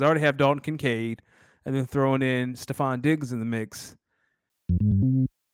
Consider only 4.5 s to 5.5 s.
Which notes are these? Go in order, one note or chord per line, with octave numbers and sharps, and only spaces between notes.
F2
G#2
G2
C3